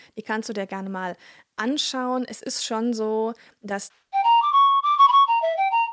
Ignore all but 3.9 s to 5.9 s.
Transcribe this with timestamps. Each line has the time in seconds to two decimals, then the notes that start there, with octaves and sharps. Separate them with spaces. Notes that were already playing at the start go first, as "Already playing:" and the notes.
4.13 G5
4.23 A#5
4.42 D6
4.52 C#6
4.83 D6
4.98 C#6
5.08 B5
5.12 C#6
5.27 A#5
5.42 E5
5.57 G5
5.71 A#5